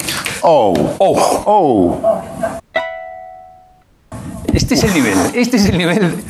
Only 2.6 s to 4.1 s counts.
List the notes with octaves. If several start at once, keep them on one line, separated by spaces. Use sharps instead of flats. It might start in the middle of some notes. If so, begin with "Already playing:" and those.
E5 F#5 A#5 B5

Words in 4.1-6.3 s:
Este es el nivel, este es el nivel.